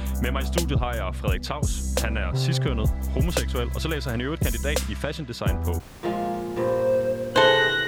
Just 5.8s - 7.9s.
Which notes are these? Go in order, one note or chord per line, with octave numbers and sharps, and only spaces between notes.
A#2 F3 G#3
G2 A#2 C5
C3 E3 G#4 A4 C5 F#6 A#6